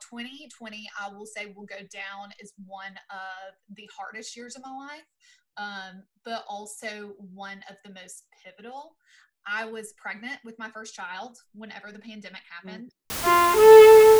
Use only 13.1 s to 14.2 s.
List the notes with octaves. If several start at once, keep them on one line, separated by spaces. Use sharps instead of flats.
F4
A4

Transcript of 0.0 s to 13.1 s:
2020 i will say will go down as one of the hardest years of my life um, but also one of the most pivotal. I was pregnant with my first child whenever the pandemic happened.